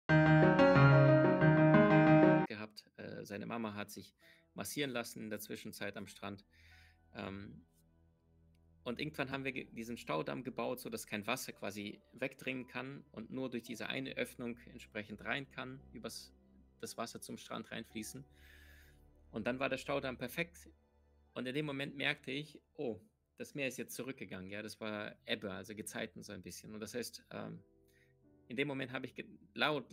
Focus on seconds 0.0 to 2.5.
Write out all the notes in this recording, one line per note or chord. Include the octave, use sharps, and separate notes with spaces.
D#3
D#3
F#3
C#4
C#3
D#4
D#4
F#3
D#3
D#3
G#3
D#3
D#3
F#3